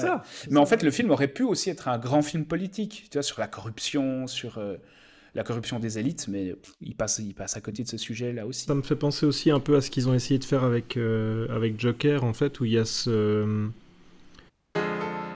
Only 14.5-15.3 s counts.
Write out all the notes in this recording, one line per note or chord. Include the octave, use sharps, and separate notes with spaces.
F2 D3 F3 G#3 G#4
A4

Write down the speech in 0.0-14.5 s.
ça. Mais en fait, le film aurait pu aussi être un grand film politique, tu vois, sur la corruption, sur euh, la corruption des élites, mais pff, il passe, il passe à côté de ce sujet là aussi. Ça me fait penser aussi un peu à ce qu'ils ont essayé de faire avec, euh, avec Joker, en fait, où il y a ce.